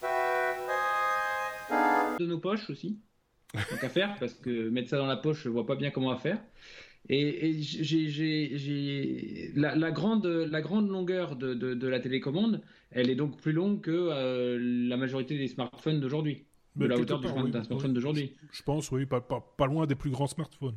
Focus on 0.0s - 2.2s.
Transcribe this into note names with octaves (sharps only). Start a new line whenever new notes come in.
F#4 B4 E5 G5
C5 D#5 G#5 D#6
B3 D4 D#4 G#4 A4 F5